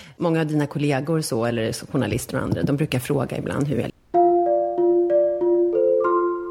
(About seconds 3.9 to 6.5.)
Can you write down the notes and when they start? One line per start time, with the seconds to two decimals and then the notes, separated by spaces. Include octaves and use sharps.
4.14 F4 F5
4.46 D5
4.78 F4
5.10 D5
5.41 F4
5.73 A4 C5
6.00 D6
6.04 F4 C6 F6